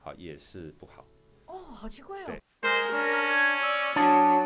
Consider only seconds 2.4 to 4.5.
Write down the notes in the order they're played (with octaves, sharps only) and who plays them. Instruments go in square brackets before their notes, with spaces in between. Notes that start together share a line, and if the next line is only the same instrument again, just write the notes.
[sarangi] G#3 [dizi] A#4 [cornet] C5
[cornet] C#4 [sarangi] D4
[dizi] G#6
[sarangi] D5 [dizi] E6
[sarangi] F#3 [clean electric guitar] D4 A5 [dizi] D#6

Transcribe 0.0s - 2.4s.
好也是不好。哦，好奇怪哦！